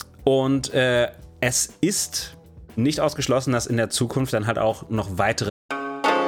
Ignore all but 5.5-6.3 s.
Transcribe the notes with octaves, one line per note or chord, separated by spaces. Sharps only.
C#3
F3 G#3 C#4 A4